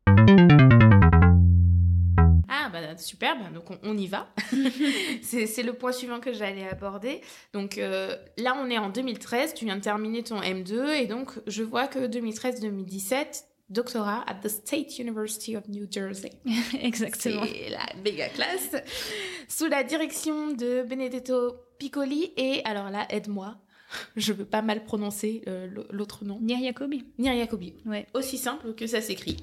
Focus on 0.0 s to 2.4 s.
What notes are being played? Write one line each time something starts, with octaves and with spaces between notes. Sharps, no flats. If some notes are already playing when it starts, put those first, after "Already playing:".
G2
A2
G3
F3
D3
C3
A#2
A2
G2
E2
E2
F2
E2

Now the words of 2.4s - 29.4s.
Ah bah super, bah, donc on, on y va. c'est c'est le point suivant que j'allais aborder. Donc euh, là on est en 2013, tu viens de terminer ton M2 et donc je vois que 2013-2017, doctorat at the State University of New Jersey. Exactement. C'est la méga classe. Sous la direction de Benedetto Piccoli et, alors là, aide-moi. Je veux pas mal prononcer euh, l'autre nom. Nir Jacobi. Nir Jacobi. Ouais. Aussi simple que ça s'écrit.